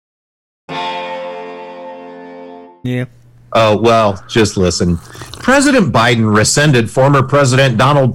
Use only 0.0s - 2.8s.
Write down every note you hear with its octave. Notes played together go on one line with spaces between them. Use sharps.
F2 A3 A#3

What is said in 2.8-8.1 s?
you. Oh, well, just listen. President Biden rescinded former President Donald